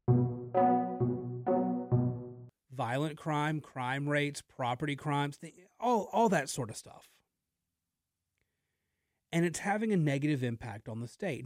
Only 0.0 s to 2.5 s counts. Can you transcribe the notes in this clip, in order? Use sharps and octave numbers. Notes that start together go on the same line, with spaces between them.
B2
F#3 B3
B2
F#3 B3
B2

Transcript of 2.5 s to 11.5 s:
violent crime, crime rates, property crimes, all, all that sort of stuff. And it's having a negative impact on the state.